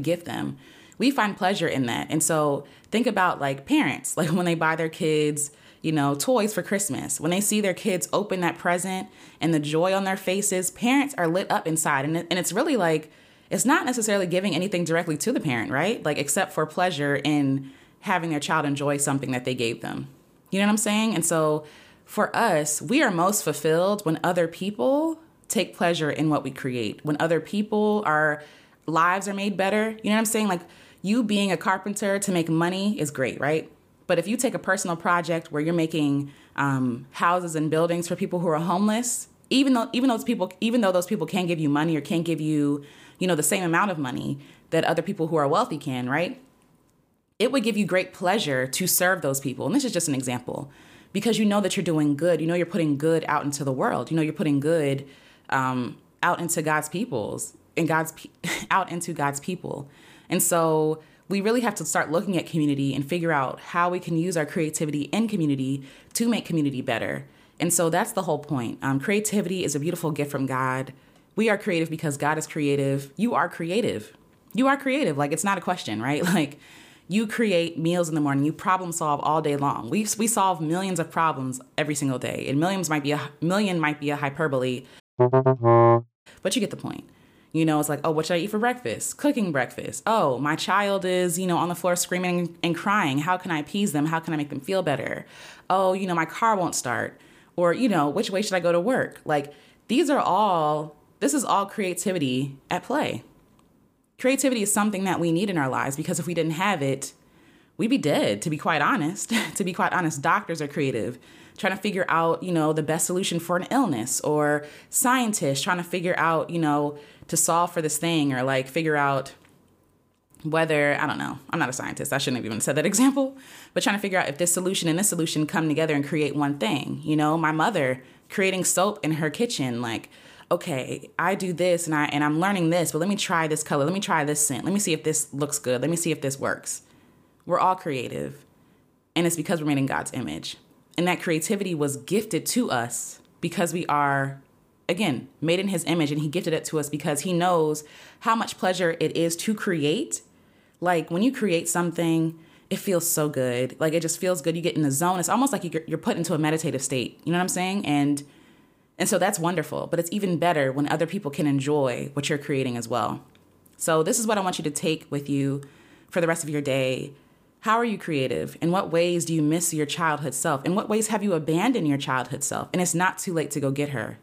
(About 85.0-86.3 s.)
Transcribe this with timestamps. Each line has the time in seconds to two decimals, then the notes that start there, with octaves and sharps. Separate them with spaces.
85.20 B2
85.33 C3
85.45 C3
85.59 A#2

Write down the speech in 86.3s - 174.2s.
but you get the point. You know, it's like, oh, what should I eat for breakfast? Cooking breakfast. Oh, my child is, you know, on the floor screaming and crying. How can I appease them? How can I make them feel better? Oh, you know, my car won't start. Or, you know, which way should I go to work? Like, these are all, this is all creativity at play. Creativity is something that we need in our lives because if we didn't have it, we'd be dead to be quite honest to be quite honest. Doctors are creative trying to figure out you know the best solution for an illness or scientists trying to figure out you know to solve for this thing or like figure out whether i don't know i'm not a scientist i shouldn't have even said that example but trying to figure out if this solution and this solution come together and create one thing you know? My mother creating soap in her kitchen like okay i do this and i and i'm learning this but let me try this color let me try this scent let me see if this looks good let me see if this works we're all creative, and it's because we're made in God's image. And that creativity was gifted to us because we are, again, made in His image, and He gifted it to us because He knows how much pleasure it is to create. Like when you create something, it feels so good. Like it just feels good. You get in the zone. It's almost like you're put into a meditative state. You know what I'm saying? And and so that's wonderful. But it's even better when other people can enjoy what you're creating as well. So this is what I want you to take with you for the rest of your day how are you creative? In what ways do you miss your childhood self? In what ways have you abandoned your childhood self? And it's not too late to go get her.